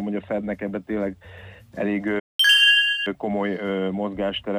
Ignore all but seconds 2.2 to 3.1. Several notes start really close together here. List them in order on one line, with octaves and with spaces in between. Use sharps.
G7 G#6 F7